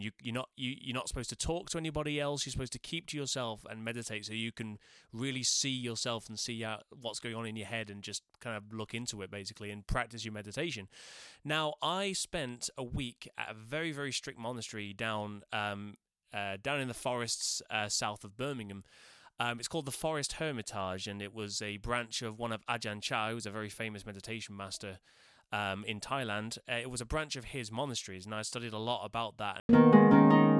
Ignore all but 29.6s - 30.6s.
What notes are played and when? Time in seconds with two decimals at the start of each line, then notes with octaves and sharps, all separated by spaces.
29.69 A#3
29.73 D#3 B3
29.92 G#3
30.11 D#3 C#4
30.30 D#4